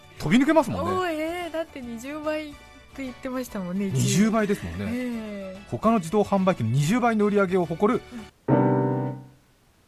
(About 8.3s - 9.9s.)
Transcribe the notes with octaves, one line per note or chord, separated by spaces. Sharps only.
C3 D#3 G3 B3 D4